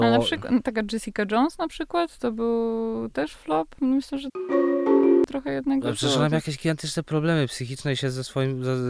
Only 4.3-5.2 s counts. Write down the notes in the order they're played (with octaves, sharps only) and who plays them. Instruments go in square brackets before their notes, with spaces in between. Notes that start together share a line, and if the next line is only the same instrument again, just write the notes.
[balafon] F#4
C#4 F4 C5 C#5 C#6
C#4 E4 G4 A4 C5 A5
F4